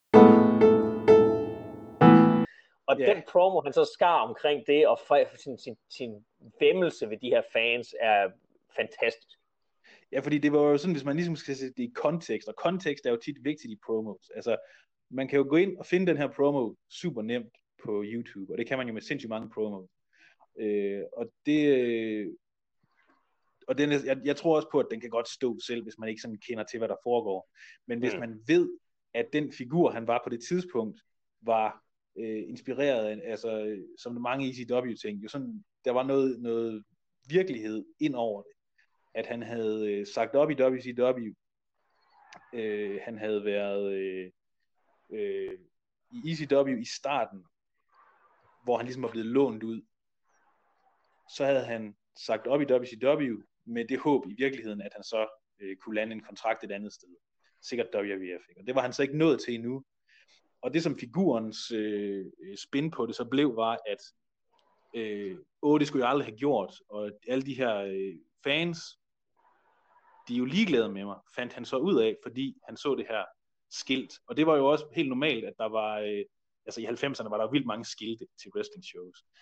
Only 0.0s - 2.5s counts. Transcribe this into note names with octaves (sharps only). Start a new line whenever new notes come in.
A2 G#3 B3 A4
A4
A4
A2 E3 B3